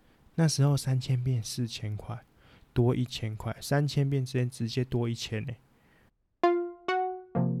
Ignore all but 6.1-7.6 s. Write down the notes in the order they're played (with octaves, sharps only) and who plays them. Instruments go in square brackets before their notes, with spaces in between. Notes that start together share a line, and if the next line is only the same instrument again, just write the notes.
[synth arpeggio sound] F4 F5
F#4 F#5
C3 F3 A#3